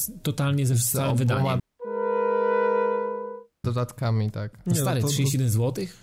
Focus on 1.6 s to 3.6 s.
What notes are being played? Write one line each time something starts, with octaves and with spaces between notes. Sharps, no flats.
G#3 A#4 B4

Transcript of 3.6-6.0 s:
dodatkami, tak. No stary, no to, 31 zł?